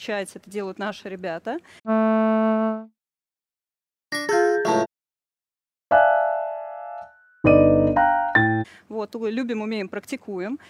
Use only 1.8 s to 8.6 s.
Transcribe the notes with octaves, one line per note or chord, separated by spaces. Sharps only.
A3
D4 C#6 A#6
F4 G#4 A4 G6
C#2 A2 F#3 E5 A5
D5 E5 F5 G#5 A5 F#6
G1 D#4 B4 D5 D#5 D#7
F5 G5 A#5 F#6
A2 G5 A6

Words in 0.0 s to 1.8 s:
чате, это делают наши ребята.